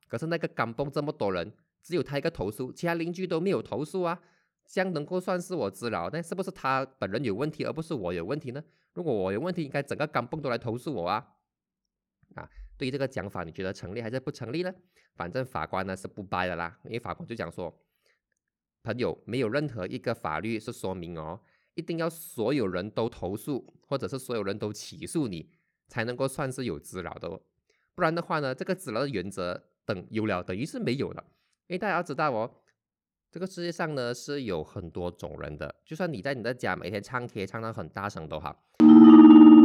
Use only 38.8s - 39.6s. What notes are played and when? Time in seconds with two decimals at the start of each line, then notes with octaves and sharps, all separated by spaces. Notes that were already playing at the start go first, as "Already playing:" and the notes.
Already playing: A#3 D#4
38.89 E4
39.04 D#4
39.10 D4
39.30 D4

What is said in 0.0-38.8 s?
可是那个甘崩这么多人，只有他一个投诉，其他邻居都没有投诉啊。这样能够算是我滋扰？那是不是他本人有问题，而不是我有问题呢？如果我有问题，应该整个钢蹦都来投诉我啊！啊，对于这个讲法，你觉得成立还是不成立呢？反正法官呢是不掰的啦，因为法官就讲说，朋友没有任何一个法律是说明哦，一定要所有人都投诉，或者是所有人都起诉你，才能够算是有滋扰的哦，不然的话呢，这个滋扰的原则等有了等于是没有了。因为大家要知道哦，这个世界上呢是有很多种人的，就算你在你的家每天唱 K 唱到很大声都好。